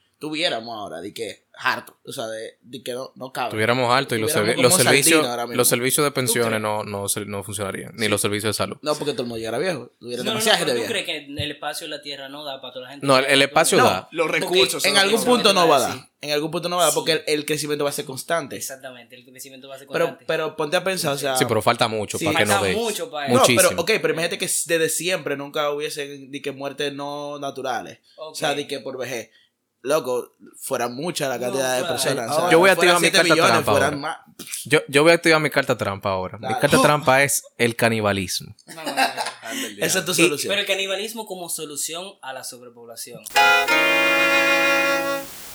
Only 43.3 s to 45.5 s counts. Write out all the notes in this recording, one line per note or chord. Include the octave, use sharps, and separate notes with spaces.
C4 G#4 B4 F5 G#5
E3 C#4 D#4 F4 A#4